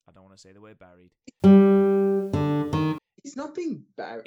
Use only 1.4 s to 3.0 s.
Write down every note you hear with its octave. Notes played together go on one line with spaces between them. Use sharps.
G3
D3
D#3